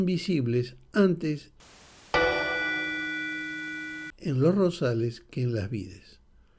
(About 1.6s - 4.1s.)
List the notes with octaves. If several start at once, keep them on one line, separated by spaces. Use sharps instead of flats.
D#3 E3 F#4 D5 F#6 B6 D7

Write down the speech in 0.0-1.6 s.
visibles antes